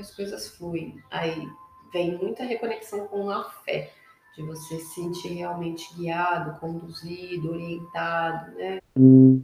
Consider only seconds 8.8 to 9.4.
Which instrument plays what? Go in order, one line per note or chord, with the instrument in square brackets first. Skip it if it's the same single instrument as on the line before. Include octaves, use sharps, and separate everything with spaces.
[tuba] C3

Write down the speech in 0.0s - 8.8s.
as coisas fluem, aí vem muita reconexão com a fé, de você se sentir realmente guiado, conduzido, orientado, né?